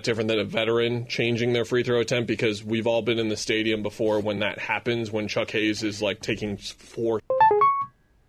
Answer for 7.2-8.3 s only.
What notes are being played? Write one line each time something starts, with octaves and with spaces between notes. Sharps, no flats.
C5
A5
G#4
C#6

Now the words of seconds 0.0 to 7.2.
different than a veteran changing their free throw attempt because we've all been in the stadium before when that happens when Chuck Hayes is like taking four